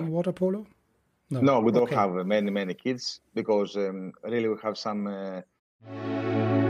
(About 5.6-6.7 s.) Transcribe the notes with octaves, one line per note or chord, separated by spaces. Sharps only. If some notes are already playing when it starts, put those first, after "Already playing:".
A2 A3 C#4 F#4